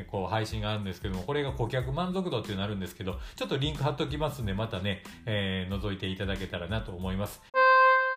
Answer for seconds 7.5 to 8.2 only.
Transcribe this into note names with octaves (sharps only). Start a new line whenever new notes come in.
C5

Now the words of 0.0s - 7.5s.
こう、配信があるんですけども、これが顧客満足度っていうのあるんですけど、ちょっとリンク貼っときますんで、またね、えー、覗いていただけたらなと思います。